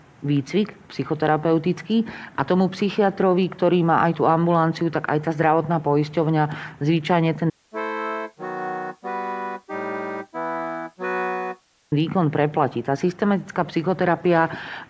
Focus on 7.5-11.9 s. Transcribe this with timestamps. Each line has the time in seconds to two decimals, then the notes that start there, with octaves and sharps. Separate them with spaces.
7.73 A3 E4 A4 C5
8.38 D#3 F#3 B3 F#4
9.03 G3 B3 F#4 B4
9.69 A2 G3 D#4 G4
10.34 E3 B3 E4
10.98 F#3 B3 F#4 B4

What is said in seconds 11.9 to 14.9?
výkon preplatí. Tá systematická psychoterapia e,